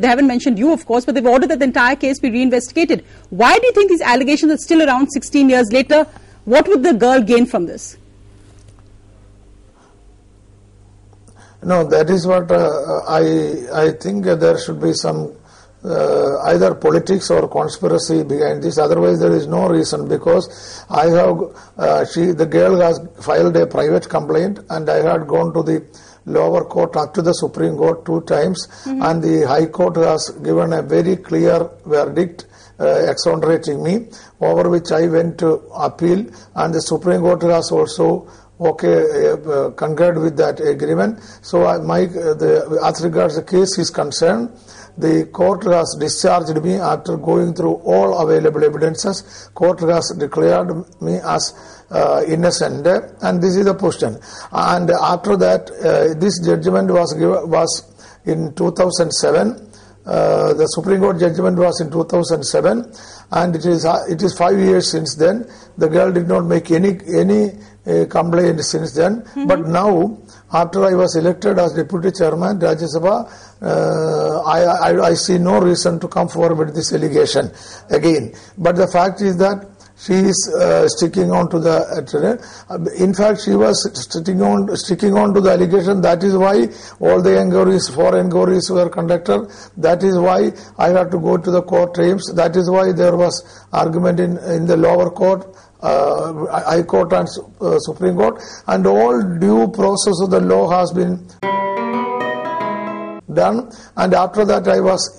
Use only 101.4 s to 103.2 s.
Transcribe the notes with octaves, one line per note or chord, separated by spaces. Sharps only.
G3
A#3
B3
D#5
E4
G#3
E5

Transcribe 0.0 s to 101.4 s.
They haven't mentioned you, of course, but they've ordered that the entire case be reinvestigated. Why do you think these allegations are still around 16 years later? What would the girl gain from this? No, that is what uh, I I think there should be some uh, either politics or conspiracy behind this. Otherwise, there is no reason because I have uh, she the girl has filed a private complaint and I had gone to the lower court up to the Supreme Court two times mm-hmm. and the High Court has given a very clear verdict uh, exonerating me over which I went to appeal and the Supreme Court has also okay, uh, uh, concurred with that agreement. So I, my, uh, the, as regards the case is concerned, the court has discharged me after going through all available evidences. Court has declared me as uh, innocent, and this is the position. And after that, uh, this judgment was given, was in 2007. Uh, the Supreme Court judgment was in 2007, and it is it is five years since then. The girl did not make any any uh, complaint since then. Mm-hmm. But now, after I was elected as deputy chairman, Rajya Sabha, uh, I, I, I, see no reason to come forward with this allegation again. But the fact is that she is uh, sticking on to the. Uh, in fact, she was sticking on sticking on to the allegation. That is why all the inquiries, four inquiries were conducted. That is why I had to go to the court teams. That is why there was argument in in the lower court High Court and uh, Supreme Court, and all due process of the law has been